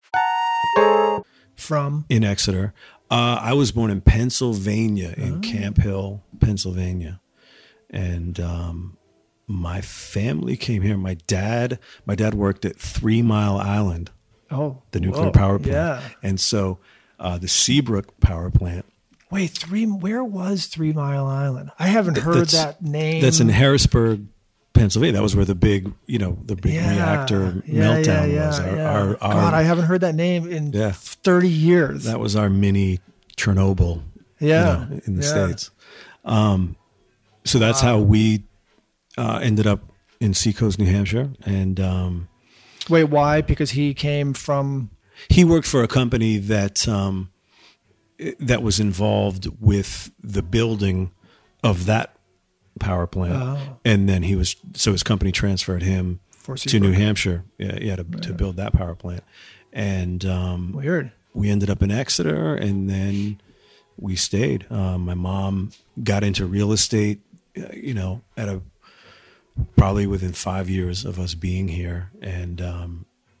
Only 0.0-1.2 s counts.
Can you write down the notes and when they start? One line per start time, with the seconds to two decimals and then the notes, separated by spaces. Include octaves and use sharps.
0.14 F#5 A5 A#5
0.76 G#3 G#4 A4 C5 C#5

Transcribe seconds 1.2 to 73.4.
From in Exeter. Uh, I was born in Pennsylvania, in Camp Hill, Pennsylvania. And um, my family came here. My dad, my dad worked at Three Mile Island, oh the nuclear whoa, power plant. Yeah. And so uh, the Seabrook power plant Wait, three. Where was Three Mile Island? I haven't heard That's- that name. That's in Harrisburg, Pennsylvania. That was where the big, you know, the big yeah, reactor yeah, meltdown yeah, was. Our, our, our, God, I haven't heard that name in thirty years. that was our mini Chernobyl. you yeah, know, in the states. Um, so that's how we uh, ended up in Seacoast, New Hampshire, and um, Wait, why? Because he came from. he worked for a company that um, that was involved with the building of that power plant, Oh. and then he was so his company transferred him to New Hampshire, yeah, yeah to, to build that power plant, and um, Weird. we ended up in Exeter, and then we stayed. Um, my mom got into real estate, uh, you know, at a probably within five years of us being here, and um,